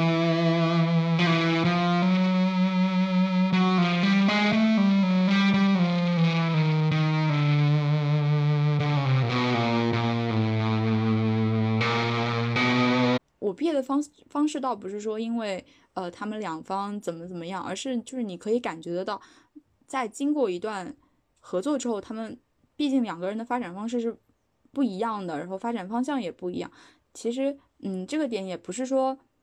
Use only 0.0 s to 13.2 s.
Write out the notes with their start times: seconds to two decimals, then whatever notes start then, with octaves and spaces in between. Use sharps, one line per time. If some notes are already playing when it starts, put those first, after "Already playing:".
Already playing: E3
1.19 F3
1.27 E3
1.65 F3
2.02 F#3
3.53 F#3
3.78 F3
4.03 G3
4.28 G#3
4.53 A3
4.78 G3
5.03 F#3
5.28 G3
5.54 G3
5.75 F#3
5.79 F3
6.17 E3
6.54 D#3
6.91 D#3
7.30 D3
8.80 D3
8.97 C#3
9.05 C3
9.22 A#2
9.29 B2
9.54 A#2
9.93 A#2
10.31 A2
11.81 A#2
12.56 B2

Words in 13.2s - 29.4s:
我毕业的方方式倒不是说因为呃他们两方怎么怎么样，而是就是你可以感觉得到，在经过一段合作之后，他们毕竟两个人的发展方式是不一样的，然后发展方向也不一样。其实，嗯，这个点也不是说